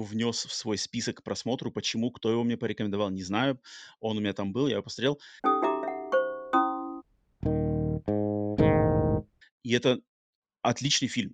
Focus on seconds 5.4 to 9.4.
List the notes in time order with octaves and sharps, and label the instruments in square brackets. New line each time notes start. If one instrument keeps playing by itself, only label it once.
[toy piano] C#4 D#4 G4 A4 D#6
D#4 F#4 G4 E5 A#5 D6
E5 F#5
C5 C#6
C#4 E4 C6 D#6
[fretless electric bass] D#1 D#3
G#2
E1 A1 G#2 D#3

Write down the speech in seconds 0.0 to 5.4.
внес в свой список к просмотру, почему, кто его мне порекомендовал, не знаю. Он у меня там был, я его посмотрел.